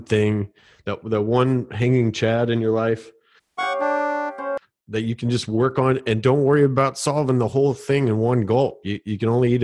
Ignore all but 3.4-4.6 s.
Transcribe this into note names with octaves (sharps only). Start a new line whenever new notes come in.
G4 C#5 F5 F#5 C#6
D4 G4
C#4 C5